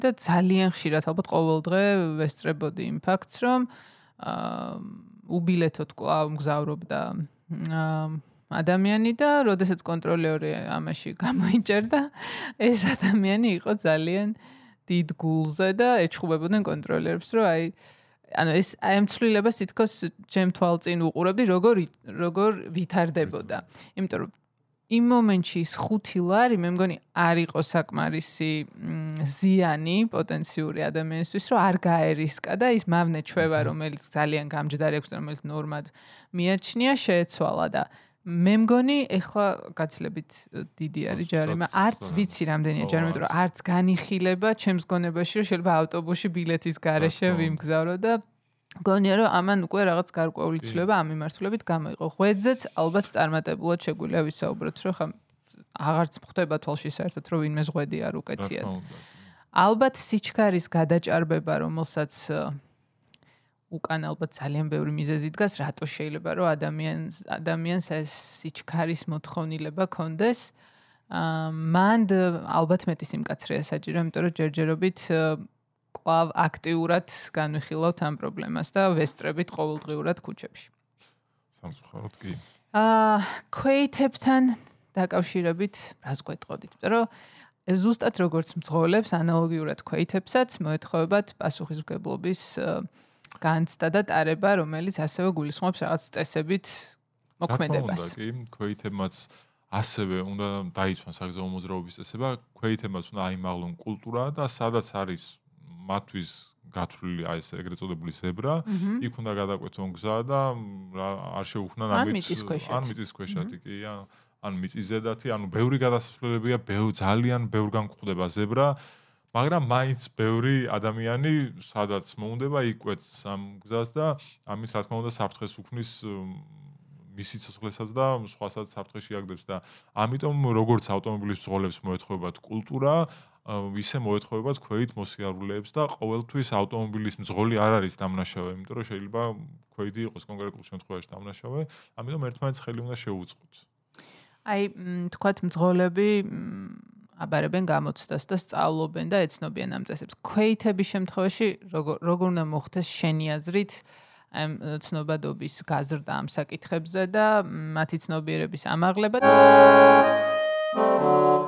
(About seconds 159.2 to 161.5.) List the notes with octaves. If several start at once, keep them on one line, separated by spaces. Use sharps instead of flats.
A2 G#3 C#4 C#5 G5
D#5
G3 A3 C4
D3 F#3